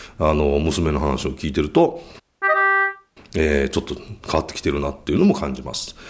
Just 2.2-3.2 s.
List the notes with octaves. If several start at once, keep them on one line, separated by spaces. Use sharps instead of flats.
G4
D#5
G4